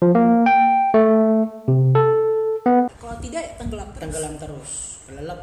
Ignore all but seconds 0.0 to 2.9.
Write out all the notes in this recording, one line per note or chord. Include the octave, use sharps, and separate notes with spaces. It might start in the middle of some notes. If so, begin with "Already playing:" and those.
F3
A#3
G5
A3
C3
A4
B3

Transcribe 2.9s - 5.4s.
Kalau tidak tenggelam terus. tenggelam terus kelelep